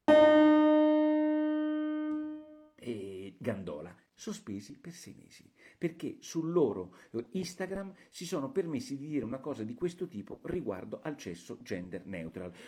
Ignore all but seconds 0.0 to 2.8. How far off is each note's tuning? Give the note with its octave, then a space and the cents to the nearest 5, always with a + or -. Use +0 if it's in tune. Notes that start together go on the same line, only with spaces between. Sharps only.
D#4 -35